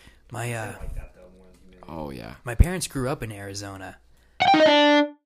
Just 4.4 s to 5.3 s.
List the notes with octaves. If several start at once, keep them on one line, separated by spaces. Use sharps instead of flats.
F#5
G5
D#4
D#5
D4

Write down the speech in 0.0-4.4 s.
My, uh, like that though more than. Oh yeah, my parents grew up in Arizona.